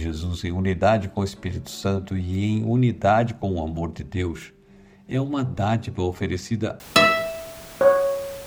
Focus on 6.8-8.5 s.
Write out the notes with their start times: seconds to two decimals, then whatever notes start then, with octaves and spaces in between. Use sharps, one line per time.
6.96 E5
7.81 C#5